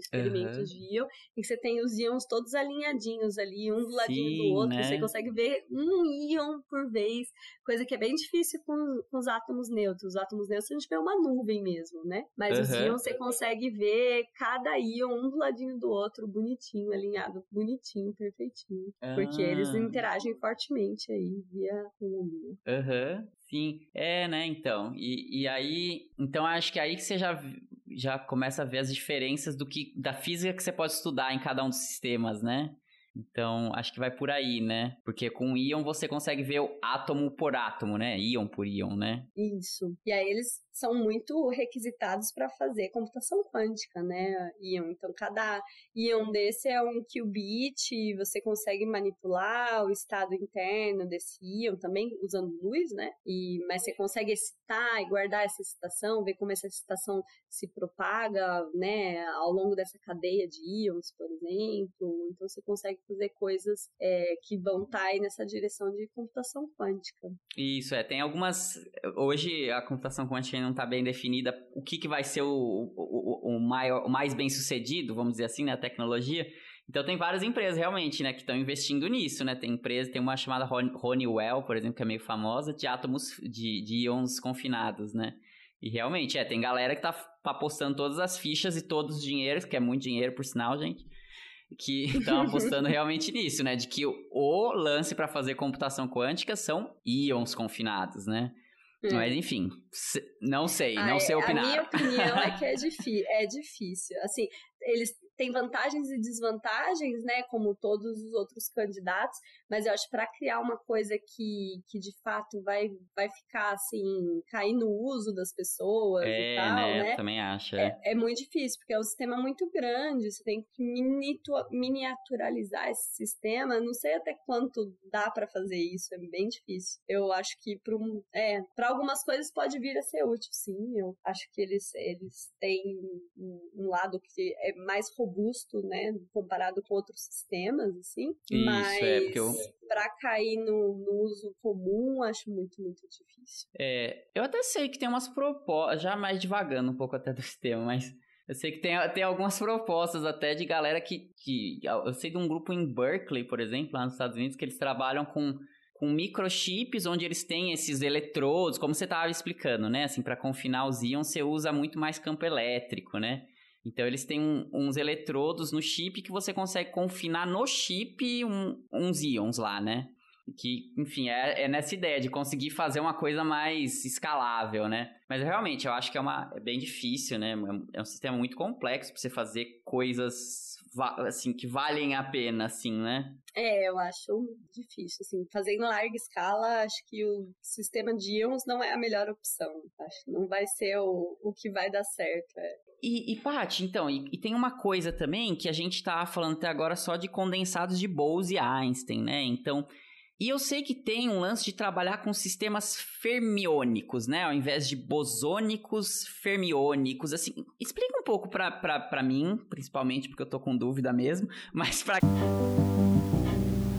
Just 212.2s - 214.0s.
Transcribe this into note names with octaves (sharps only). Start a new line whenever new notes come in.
G2
G3
B3
G2
G3
G2
B1
G3
G3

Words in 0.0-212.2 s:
experimentos uhum. de íon, em que você tem os íons todos alinhadinhos ali, um do ladinho Sim, do outro. Né? Você consegue ver um íon por vez, coisa que é bem difícil com, com os átomos neutros. Os átomos neutros a gente vê uma nuvem mesmo, né? Mas uhum. os íons você consegue ver cada íon um do ladinho do outro, bonitinho, alinhado, bonitinho, perfeitinho. Ah. Porque eles interagem fortemente aí via Colômbia. Aham, uhum, sim. É, né, então. E, e aí, então acho que aí que você já, já começa a ver as diferenças do que da física que você pode estudar em cada um dos sistemas, né? Então, acho que vai por aí, né? Porque com íon você consegue ver o átomo por átomo, né? Íon por íon, né? Isso. E aí eles são muito requisitados para fazer computação quântica, né? Íon. Então, cada íon desse é um qubit, e você consegue manipular o estado interno desse íon também usando luz, né? E, mas você consegue excitar e guardar essa excitação, ver como essa excitação se propaga, né? Ao longo dessa cadeia de íons, por exemplo. Então, você consegue fazer coisas é, que vão estar tá aí nessa direção de computação quântica. Isso, é. Tem algumas. Hoje a computação quântica não está bem definida o que, que vai ser o, o, o, maior, o mais bem sucedido, vamos dizer assim, na né, tecnologia. Então tem várias empresas realmente, né, que estão investindo nisso, né? Tem empresa, tem uma chamada Honeywell, por exemplo, que é meio famosa, de átomos de, de íons confinados, né? E realmente, é, tem galera que tá apostando todas as fichas e todos os dinheiros, que é muito dinheiro por sinal, gente, que estão apostando realmente nisso, né? De que o lance para fazer computação quântica são íons confinados, né? Hum. Mas enfim, não sei, não sei opinar. A minha opinião é que é, é difícil. Assim, eles tem vantagens e desvantagens, né, como todos os outros candidatos, mas eu acho para criar uma coisa que, que de fato vai, vai ficar assim, cair no uso das pessoas é, e tal, né? né? Também acho. É. é, é muito difícil, porque é um sistema muito grande, você tem que miniaturizar esse sistema. Não sei até quanto dá para fazer isso, é bem difícil. Eu acho que para um, é, algumas coisas pode vir a ser útil, sim. Eu acho que eles, eles têm um, um lado que é mais robusto, né, comparado com outros sistemas, assim. Isso, mas é, porque eu... para cair no, no, uso comum, acho muito, muito difícil. É, eu até sei que tem umas propostas, já mais devagando um pouco até do sistema, mas eu sei que tem, tem algumas propostas até de galera que, que. Eu sei de um grupo em Berkeley, por exemplo, lá nos Estados Unidos, que eles trabalham com, com microchips, onde eles têm esses eletrodos, como você estava explicando, né? Assim, para confinar os íons, você usa muito mais campo elétrico, né? Então eles têm um, uns eletrodos no chip que você consegue confinar no chip um, uns íons lá, né? Que, enfim, é, é, nessa ideia de conseguir fazer uma coisa mais escalável, né? Mas realmente, eu acho que é, uma, é bem difícil, né? É um sistema muito complexo para você fazer coisas, assim, que valem a pena, assim, né? É, eu acho difícil, assim. Fazer em larga escala, acho que o sistema de íons não é a melhor opção. Acho que não vai ser o, o que vai dar certo, é. E, e Paty, então, e, e, tem uma coisa também que a gente tá falando até agora só de condensados de Bose e Einstein, né? Então, e eu sei que tem um lance de trabalhar com sistemas fermiônicos, né? Ao invés de bosônicos, fermiônicos. Assim, explica um pouco para mim, principalmente porque eu tô com dúvida mesmo, mas pra